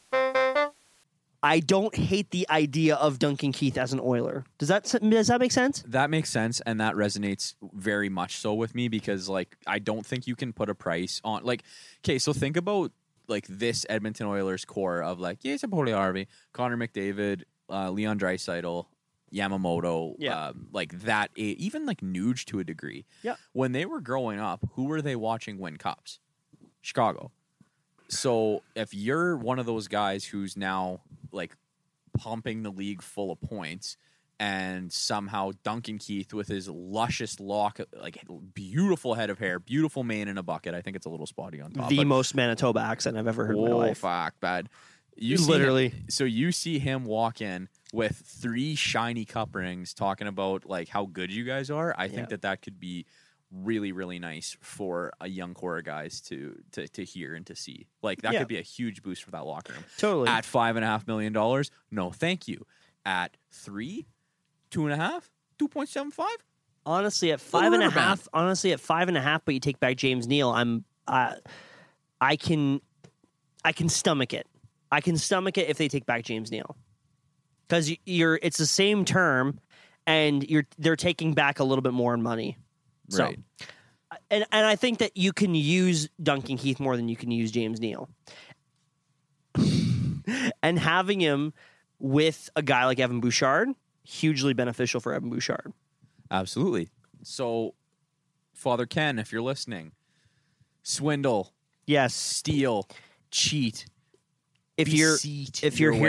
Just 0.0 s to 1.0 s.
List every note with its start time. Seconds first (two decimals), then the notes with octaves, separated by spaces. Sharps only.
0.13 C4
0.35 C4
0.56 D4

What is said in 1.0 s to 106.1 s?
I don't hate the idea of Duncan Keith as an Oiler. Does that does that make sense? That makes sense, and that resonates very much so with me because, like, I don't think you can put a price on. Like, okay, so think about like this Edmonton Oilers core of like yeah Jason Harvey, Connor McDavid, uh, Leon Draisaitl, Yamamoto, Yeah. um, like that. Even like Nuge to a degree. Yeah. When they were growing up, who were they watching win cups? Chicago. So if you're one of those guys who's now like pumping the league full of points and somehow Duncan Keith with his luscious lock like beautiful head of hair, beautiful mane in a bucket. I think it's a little spotty on top. the most Manitoba accent I've ever heard in my oh life. fuck, bad. You Literally. him- so you see him walk in with three shiny cup rings, talking about like how good you guys are. I Yeah. think that that could be really really nice for a young core of guys to to to hear and to see. Like that Yeah. could be a huge boost for that locker room. Totally. At five and a half million dollars, no, thank you. At three, two and a half, two point seven five. honestly at five and a half and a Riverbend. half honestly at five and a half but you take back james neal i'm uh, i can i can stomach it i can stomach it if they take back james neal because you're it's the same term and you're they're taking back a little bit more in money so Right. Uh, and and i think that you can use duncan keith more than you can use james neal and having him with a guy like evan bouchard hugely beneficial for evan bouchard Absolutely. So, Father Ken, if you're listening, swindle, yes steal, cheat. if you're if you're your way.